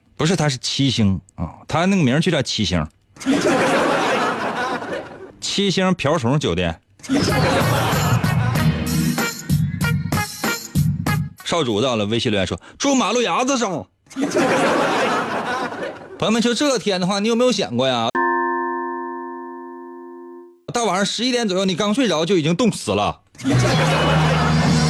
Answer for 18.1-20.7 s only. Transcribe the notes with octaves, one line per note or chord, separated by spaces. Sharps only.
C4 F4 A#5 C6 G6 A6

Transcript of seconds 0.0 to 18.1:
不是，它是七星啊，它那个名就叫七星。七星瓢虫酒店。少主到了，微信留言说住马路牙子上。朋友们，就这天的话，你有没有想过呀？